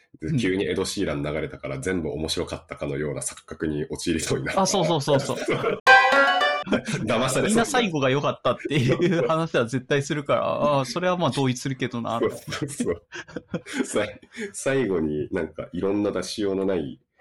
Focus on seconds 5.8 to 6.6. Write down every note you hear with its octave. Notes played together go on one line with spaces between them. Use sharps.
B4 C5 G5 G#5
C#4 G#5
F#5
D5